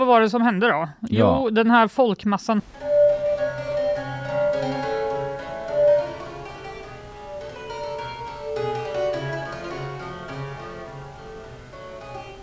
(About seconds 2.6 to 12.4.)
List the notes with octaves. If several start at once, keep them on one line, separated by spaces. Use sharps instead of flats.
C#4
C3 D4
D#3 G3 C4
D4
C3 C#4
D4
D#3
G3
C4
C3 C#4
D#3 G3
C#3 C#4
C4
C#4
E3 A3
C#3
E3 A3
C#3 D4
D#4
E3 A3 F4
E4
F#4
C#3 F4
G4
E3 A3
G4
B2 G#4
G3
B2 A4
C5
B4
G3 A#4
A4
B2 A#4
G3 A4
B2 G#4
G4
G3
F#4
C#3 E4
E4
F3 A3
F4
F4
C#3 F#4
F3 A3
C#3 G4
F3 A3
C#3
F3 A3
B2
F#3 A3
B2 G#4
G4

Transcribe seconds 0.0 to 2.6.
vad var det som hände då? Jo, Ja. den här folkmassan